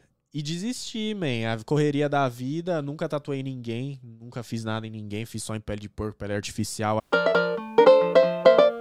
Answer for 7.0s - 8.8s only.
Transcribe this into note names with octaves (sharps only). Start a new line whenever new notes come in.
F3 A#4 D5
E5
F3 A#4 D5
A3
D4 A#4
A4 C5
F3
C5 E5
F3
A#3 C5 E5
D5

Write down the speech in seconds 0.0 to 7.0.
E desisti, man. A correria da vida, nunca tatuei ninguém, nunca fiz nada em ninguém, fiz só em pele de porco, pele artificial.